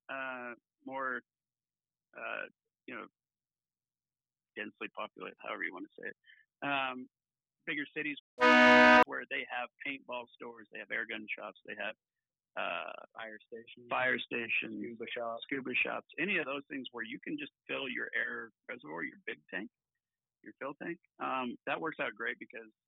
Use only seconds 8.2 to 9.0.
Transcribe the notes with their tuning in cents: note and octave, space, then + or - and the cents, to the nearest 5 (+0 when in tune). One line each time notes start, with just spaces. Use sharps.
B3 +0 D#4 +0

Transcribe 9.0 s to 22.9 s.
where they have paintball stores they have air gun shops they have uh fire station, fire stations scuba shop. scuba shops any of those things where you can just fill your air reservoir your big tank your fill tank. Um that works out great because